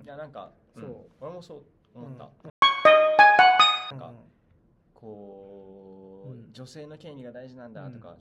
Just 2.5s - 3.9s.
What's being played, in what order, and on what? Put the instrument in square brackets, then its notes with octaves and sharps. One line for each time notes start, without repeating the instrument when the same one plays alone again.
[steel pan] C#6
D#5
G#5
F#5
D#6